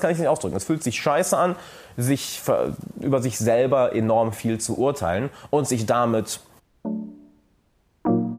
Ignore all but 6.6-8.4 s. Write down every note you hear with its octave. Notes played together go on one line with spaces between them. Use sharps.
F#3 A3 D4
A#2 F#3 A#3 D#4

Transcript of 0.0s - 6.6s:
kann ich es nicht ausdrücken. Es fühlt sich scheiße an, sich über sich selber enorm viel zu urteilen und sich damit